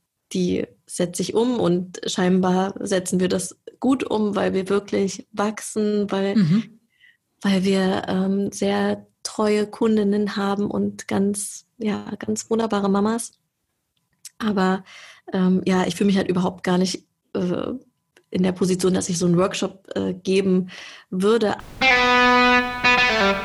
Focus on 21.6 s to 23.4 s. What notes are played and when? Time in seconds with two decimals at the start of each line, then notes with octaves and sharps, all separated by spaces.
21.82 C4
21.91 B3
22.85 B3
22.98 B3
23.10 A3
23.21 G3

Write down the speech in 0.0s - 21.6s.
die setze ich um und scheinbar setzen wir das gut um, weil wir wirklich wachsen, weil, mhm. weil wir ähm, sehr treue Kundinnen haben und ganz, ja, ganz wunderbare Mamas. Aber ähm, ja, ich fühle mich halt überhaupt gar nicht äh, in der Position, dass ich so einen Workshop äh, geben würde.